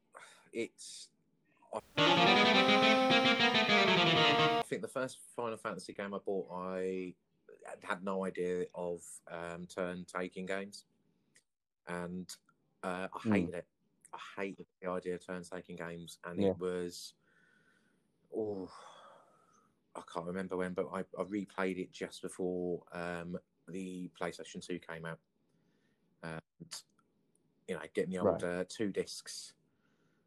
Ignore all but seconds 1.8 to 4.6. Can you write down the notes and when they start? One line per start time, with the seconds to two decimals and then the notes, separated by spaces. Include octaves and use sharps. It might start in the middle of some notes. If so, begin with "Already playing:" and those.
1.97 D#3 D4
2.06 F3 C#4
2.17 F3 A#3
2.26 G3 B3
2.36 G#3
2.45 A3
2.54 G3 C4
2.68 G#3
2.82 A3
3.11 A#3
3.25 A#3
3.40 A#3 B3
3.55 A3
3.69 G#3 A#3
3.77 G3
3.83 A3
3.88 F#3
3.97 F3 A#3
4.06 E3
4.11 A#3
4.17 D#3
4.25 D3
4.39 D#3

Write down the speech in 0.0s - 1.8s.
it's I